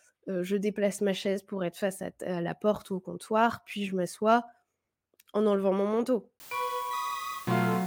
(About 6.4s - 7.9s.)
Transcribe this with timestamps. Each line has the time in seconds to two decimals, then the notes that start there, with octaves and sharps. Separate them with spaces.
6.51 B4 B5 C#6 D7
6.91 D#6 B6
7.47 B2 F#3 A3 F4 F5 C6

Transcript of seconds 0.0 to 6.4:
Euh, je déplace ma chaise pour être face à, la porte ou au comptoir, puis je m'assois en enlevant mon manteau.